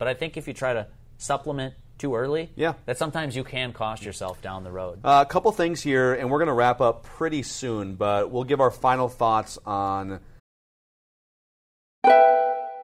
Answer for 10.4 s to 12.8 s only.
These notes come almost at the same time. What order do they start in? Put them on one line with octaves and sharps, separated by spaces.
G5 B4 E5